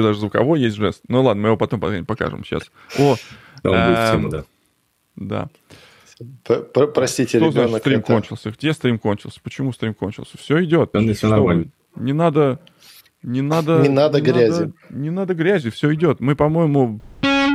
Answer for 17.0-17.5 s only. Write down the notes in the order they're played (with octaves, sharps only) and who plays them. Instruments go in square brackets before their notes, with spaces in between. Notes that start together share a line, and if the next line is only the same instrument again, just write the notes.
[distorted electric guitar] C#4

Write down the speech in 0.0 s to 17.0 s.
даже звуковой есть жест. Ну ладно, мы его потом покажем сейчас. О, Там да. Да. Простите, Что ребенок. стрим это... кончился? Где стрим кончился? Почему стрим кончился? Все идет. Все нормально. Не надо не надо... Не надо не грязи. Надо, не надо грязи, все идет. Мы, по-моему,